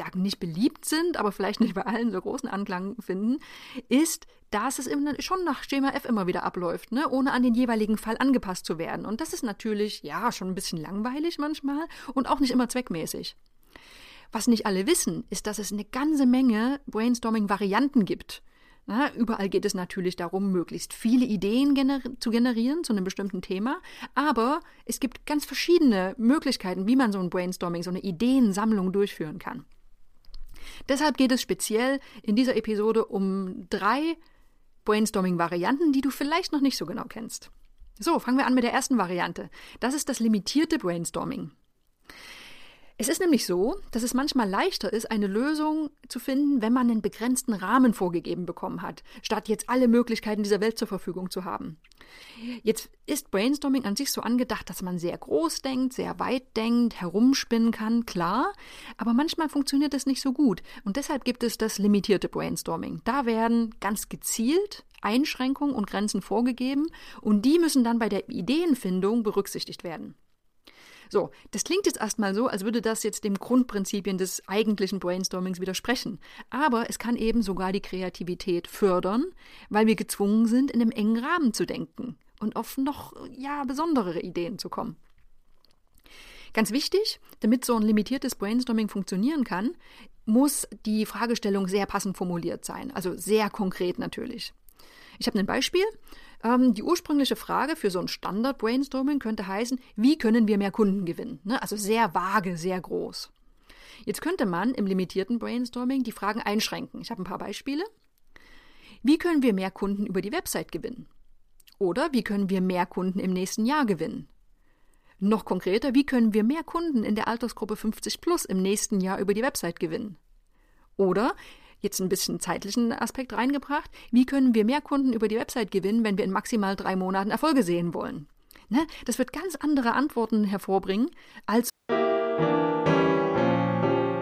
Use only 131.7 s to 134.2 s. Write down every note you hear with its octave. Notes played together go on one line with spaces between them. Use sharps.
A#3 E4 G4
E3 A#3 D4
E3 G3 C#4
A#2 F3 C#4
F3 C#4 G4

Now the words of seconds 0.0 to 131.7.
sagen, nicht beliebt sind, aber vielleicht nicht bei allen so großen Anklang finden, ist, dass es schon nach Schema F immer wieder abläuft, ne, ohne an den jeweiligen Fall angepasst zu werden. Und das ist natürlich, ja, schon ein bisschen langweilig manchmal und auch nicht immer zweckmäßig. Was nicht alle wissen, ist, dass es eine ganze Menge Brainstorming-Varianten gibt. Na, überall geht es natürlich darum, möglichst viele Ideen gener zu generieren zu einem bestimmten Thema, aber es gibt ganz verschiedene Möglichkeiten, wie man so ein Brainstorming, so eine Ideensammlung durchführen kann. Deshalb geht es speziell in dieser Episode um drei Brainstorming-Varianten, die du vielleicht noch nicht so genau kennst. So, fangen wir an mit der ersten Variante. Das ist das limitierte Brainstorming. Es ist nämlich so, dass es manchmal leichter ist, eine Lösung zu finden, wenn man einen begrenzten Rahmen vorgegeben bekommen hat, statt jetzt alle Möglichkeiten dieser Welt zur Verfügung zu haben. Jetzt ist Brainstorming an sich so angedacht, dass man sehr groß denkt, sehr weit denkt, herumspinnen kann, klar, aber manchmal funktioniert das nicht so gut und deshalb gibt es das limitierte Brainstorming. Da werden ganz gezielt Einschränkungen und Grenzen vorgegeben und die müssen dann bei der Ideenfindung berücksichtigt werden. So, das klingt jetzt erstmal so, als würde das jetzt dem Grundprinzipien des eigentlichen Brainstormings widersprechen. Aber es kann eben sogar die Kreativität fördern, weil wir gezwungen sind, in einem engen Rahmen zu denken und auf noch, ja, besondere Ideen zu kommen. Ganz wichtig, damit so ein limitiertes Brainstorming funktionieren kann, muss die Fragestellung sehr passend formuliert sein, also sehr konkret natürlich. Ich habe ein Beispiel. Ähm, die ursprüngliche Frage für so ein Standard-Brainstorming könnte heißen, wie können wir mehr Kunden gewinnen? Ne? Also sehr vage, sehr groß. Jetzt könnte man im limitierten Brainstorming die Fragen einschränken. Ich habe ein paar Beispiele. Wie können wir mehr Kunden über die Website gewinnen? Oder wie können wir mehr Kunden im nächsten Jahr gewinnen? Noch konkreter, wie können wir mehr Kunden in der Altersgruppe 50 plus im nächsten Jahr über die Website gewinnen? Oder jetzt ein bisschen zeitlichen Aspekt reingebracht. Wie können wir mehr Kunden über die Website gewinnen, wenn wir in maximal drei Monaten Erfolge sehen wollen? Ne? Das wird ganz andere Antworten hervorbringen als